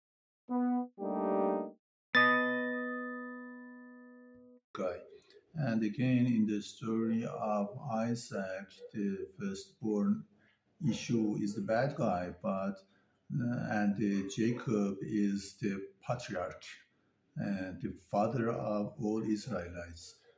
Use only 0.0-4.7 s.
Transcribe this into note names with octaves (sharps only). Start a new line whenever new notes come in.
B3
G3 A3 A#3 D4 D#4 G4
B3 D#5 A6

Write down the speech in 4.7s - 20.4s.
guy. And again, in the story of Isaac, the firstborn Ishu is the bad guy, but uh, and uh, Jacob is the patriarch and the father of all Israelites.